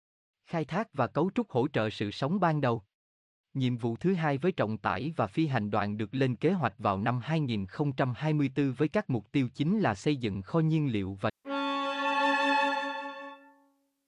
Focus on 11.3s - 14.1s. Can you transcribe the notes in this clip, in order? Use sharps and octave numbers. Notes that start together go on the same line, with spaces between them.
C#4 A5